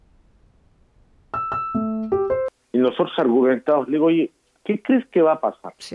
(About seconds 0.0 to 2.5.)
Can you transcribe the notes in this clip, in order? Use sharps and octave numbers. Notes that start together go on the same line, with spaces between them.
E6
E6
A3
G4
C5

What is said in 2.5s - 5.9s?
Y nosotros argumentamos, le digo, oye, ¿qué crees que va a pasar?